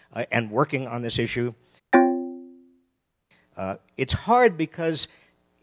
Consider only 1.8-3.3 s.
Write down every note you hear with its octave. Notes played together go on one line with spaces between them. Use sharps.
C4 F4 C#5 G5 A6 A#6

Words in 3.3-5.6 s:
Uh, it's hard because,